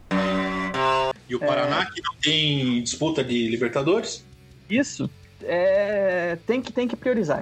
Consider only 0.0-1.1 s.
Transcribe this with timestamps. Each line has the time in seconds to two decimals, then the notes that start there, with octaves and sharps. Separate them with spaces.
0.11 F#2
0.74 C3